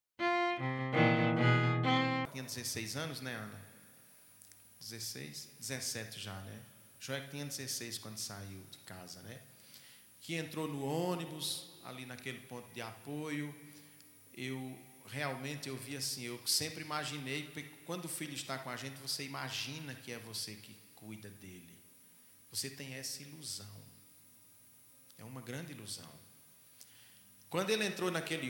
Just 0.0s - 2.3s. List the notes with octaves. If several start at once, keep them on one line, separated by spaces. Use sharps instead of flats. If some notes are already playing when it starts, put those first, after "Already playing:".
F4
C3
A#2 D#3 E3
B2 G#4
C4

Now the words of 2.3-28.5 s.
tinha 16 anos, né, Ana? 16, 17 já, né? Joé tinha 16 quando saiu de casa, né? Que entrou no ônibus, ali naquele ponto de apoio, eu realmente eu vi assim, eu sempre imaginei, quando o filho está com a gente, você imagina que é você que cuida dele. Você tem essa ilusão. É uma grande ilusão. Quando ele entrou naquele